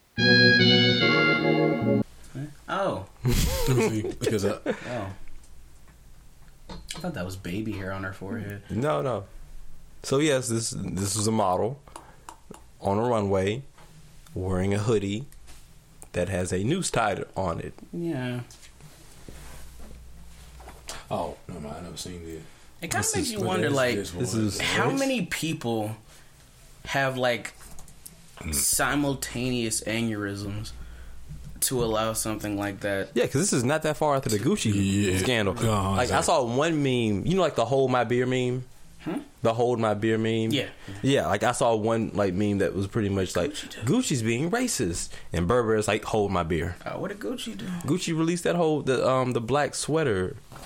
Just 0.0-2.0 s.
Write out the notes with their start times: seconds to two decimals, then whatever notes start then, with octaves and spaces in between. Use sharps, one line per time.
0.18 A#2 F#3 B3 G#5
0.59 A#2 F#3 B3 F#5
1.00 D#3 A#3 F4 G#4 C#5 F5
1.40 D#3 A#3 F4 G#4 C#5
1.81 A#2 G#3 C#4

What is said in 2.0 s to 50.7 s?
Huh? Oh, Let me see because I, oh. I thought that was baby hair on her forehead. No, no. So yes, this this was a model on a runway wearing a hoodie that has a noose tied on it. Yeah. oh no, no, I never seen it. It kind of makes you wonder, this- like, this this is- how many people have like simultaneous aneurysms to allow something like that? Yeah, because this is not that far after the Gucci Yeah. scandal. Like I saw one meme, you know, like the hold my beer meme. The hold my beer meme. Yeah. yeah. Like I saw one like meme that was pretty much like Gucci? Gucci's being racist, and Burberry's like hold my beer. Uh, what did Gucci do? Gucci released that whole the um the black sweater